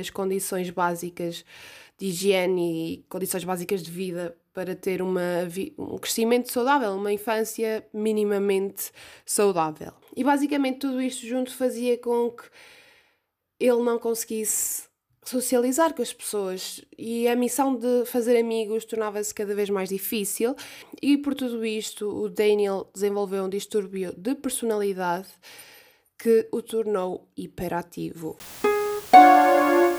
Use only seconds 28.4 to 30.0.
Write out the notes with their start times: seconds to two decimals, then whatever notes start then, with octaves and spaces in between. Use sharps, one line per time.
28.64 G#4
29.13 D4 F4 C#5 F#5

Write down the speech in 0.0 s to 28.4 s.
as condições básicas de higiene e condições básicas de vida para ter uma, um crescimento saudável, uma infância minimamente saudável. E basicamente tudo isto junto fazia com que ele não conseguisse socializar com as pessoas e a missão de fazer amigos tornava-se cada vez mais difícil e por tudo isto o Daniel desenvolveu um distúrbio de personalidade que o tornou hiperativo.